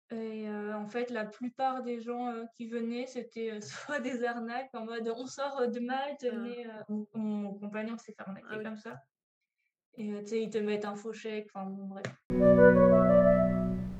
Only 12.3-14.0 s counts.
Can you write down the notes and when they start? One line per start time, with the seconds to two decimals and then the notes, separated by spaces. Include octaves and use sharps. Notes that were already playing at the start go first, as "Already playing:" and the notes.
Already playing: B2 F#3 B3
12.40 D5
12.57 B4
12.74 C#5
12.91 E5
13.08 D5
13.25 E5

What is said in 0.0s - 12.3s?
Et euh, en fait, la plupart des gens euh, qui venaient, c'était soit des arnaques en mode on sort de Malte, ah. mais mon, compagnon s'est fait arnaquer ah comme ça. Et tu sais, ils te mettent un faux chèque, enfin bon, bref.